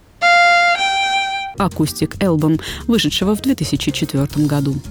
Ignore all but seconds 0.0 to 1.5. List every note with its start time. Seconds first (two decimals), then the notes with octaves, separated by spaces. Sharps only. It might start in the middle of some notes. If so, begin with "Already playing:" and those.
0.22 F5
0.78 G5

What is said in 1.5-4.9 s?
«Acoustic Album», вышедшего в 2004 году.